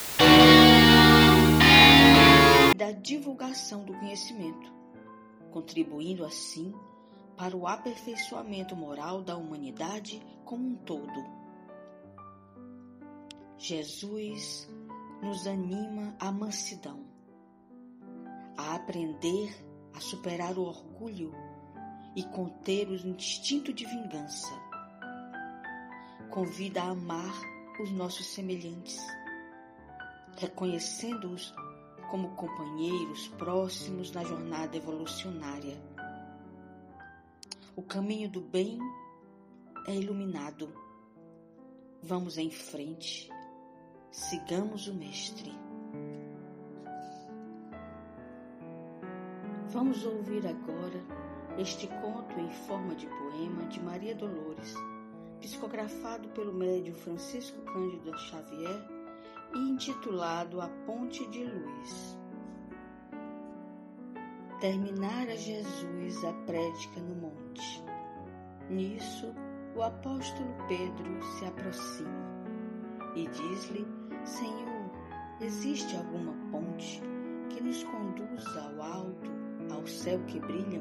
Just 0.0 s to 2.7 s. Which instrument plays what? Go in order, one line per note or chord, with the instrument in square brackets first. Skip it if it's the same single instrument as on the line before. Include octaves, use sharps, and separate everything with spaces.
[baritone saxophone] D#2 [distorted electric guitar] D3 G3 [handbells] D#4 B4 D5 [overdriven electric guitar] F#4
[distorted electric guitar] A#3 [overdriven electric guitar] F#4 [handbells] A#5
[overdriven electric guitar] F#2 C#4 [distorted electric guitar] F4
[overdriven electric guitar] C#3 [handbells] E4 A4 C7